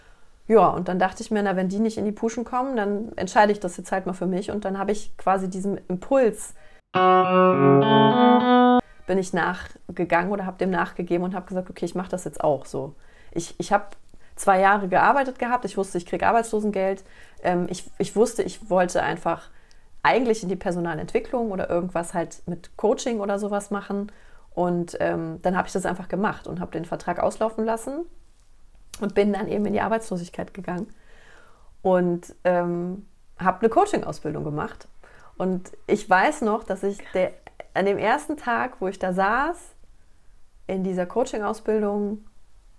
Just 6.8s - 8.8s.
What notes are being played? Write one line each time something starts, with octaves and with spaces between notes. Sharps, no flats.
F#3 F#4
F#3
C#3
A3
B3
B3